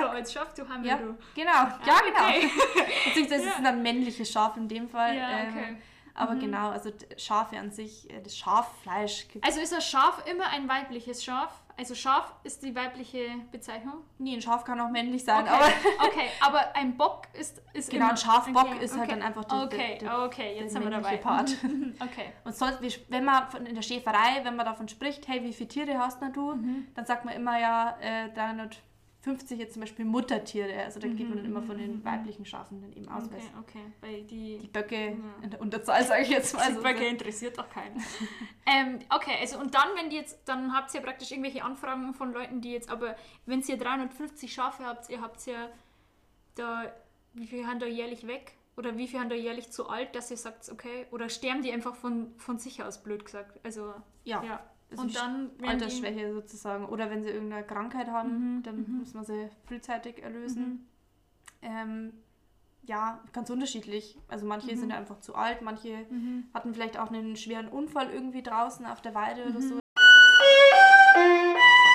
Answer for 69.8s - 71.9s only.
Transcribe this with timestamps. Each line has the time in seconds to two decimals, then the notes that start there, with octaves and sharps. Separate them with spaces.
69.98 F#6
70.42 C#5
70.74 G5
71.17 F4
71.58 B5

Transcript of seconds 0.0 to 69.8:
So als Schaf, du Hammel, Ja, du. genau, ja, genau. okay. Beziehungsweise Ja. es sind dann männliche Schafe in dem Fall. Ja, ähm, Aber genau, also Schafe an sich, äh, das Schaffleisch Also ist ein Schaf immer ein weibliches Schaf? Also Schaf ist die weibliche Bezeichnung? Nee, ein Schaf kann auch männlich sein, Okay, aber okay, aber ein Bock ist, ist Genau, ein Schafbock okay, ist halt okay. dann einfach der- Okay, der- okay, jetzt der sind wir dabei. Part. Okay. Und sonst, wenn man von, in der Schäferei, wenn man davon spricht, hey, wie viele Tiere hast du? Mhm. Dann sagt man immer ja äh, 50 jetzt zum Beispiel Muttertiere. Also da geht man dann immer von den weiblichen Schafen dann eben aus. Mhm, Okay, okay. Weil die, Die Böcke Ja. in der Unterzahl, sage ich jetzt mal. die. Böcke interessiert doch keinen. ähm, okay, also und dann, wenn die jetzt, dann habt ihr praktisch irgendwelche Anfragen von Leuten, die jetzt, aber wenn ihr 350 Schafe habt, ihr habt ja da, wie viel haben da jährlich weg? Oder wie viel haben da jährlich zu alt, dass ihr sagt, okay, oder sterben die einfach von, von sich aus, blöd gesagt. Also, Ja. ja. Also und dann werden die, Altersschwäche sozusagen. Oder wenn sie irgendeine Krankheit haben, Mhm, dann muss man sie frühzeitig erlösen. Ähm, ja, ganz unterschiedlich. Also manche sind einfach zu alt, manche Mhm. hatten vielleicht auch einen schweren Unfall irgendwie draußen auf der Weide oder so.